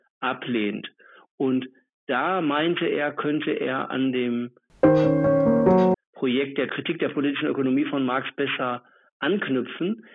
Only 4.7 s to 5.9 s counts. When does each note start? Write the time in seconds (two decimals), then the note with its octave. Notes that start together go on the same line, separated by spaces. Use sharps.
4.83 D#3 C5
5.03 C#4
5.24 C#4
5.45 A#3
5.66 F#3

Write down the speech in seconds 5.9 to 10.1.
Projekt der Kritik der politischen Ökonomie von Marx besser anknüpfen.